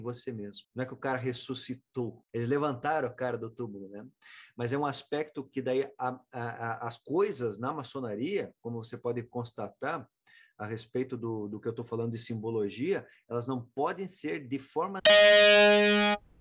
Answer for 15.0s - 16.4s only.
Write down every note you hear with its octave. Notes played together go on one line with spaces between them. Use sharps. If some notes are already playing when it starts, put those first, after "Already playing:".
G#4 D#5